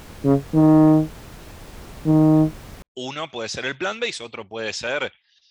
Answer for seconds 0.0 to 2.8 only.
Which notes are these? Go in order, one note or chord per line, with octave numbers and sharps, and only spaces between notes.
C#3
D#3
D#3